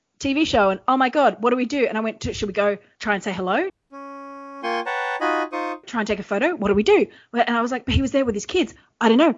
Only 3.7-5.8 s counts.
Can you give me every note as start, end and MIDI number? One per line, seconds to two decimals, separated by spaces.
3.92 4.61 61
4.63 4.80 58
4.63 4.80 65
4.63 4.80 79
4.63 4.80 80
4.63 4.80 84
4.63 4.80 85
4.86 5.16 71
4.86 5.16 73
4.86 5.16 78
4.86 5.16 79
4.86 5.16 81
4.86 5.16 82
5.21 5.43 63
5.21 5.43 65
5.21 5.43 66
5.21 5.43 75
5.21 5.43 80
5.21 5.43 83
5.52 5.72 63
5.52 5.72 65
5.52 5.72 72
5.52 5.72 85
5.52 5.72 87